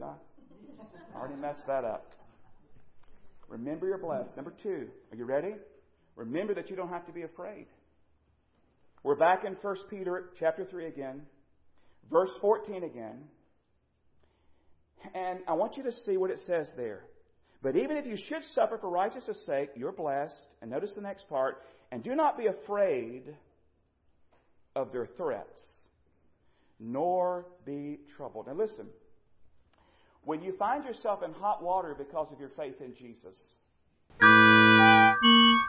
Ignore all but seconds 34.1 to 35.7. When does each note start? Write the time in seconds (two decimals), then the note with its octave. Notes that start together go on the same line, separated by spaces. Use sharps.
34.22 A2 B4 D6 G6 G#6
34.79 G5
35.23 A#3 C#6 F#7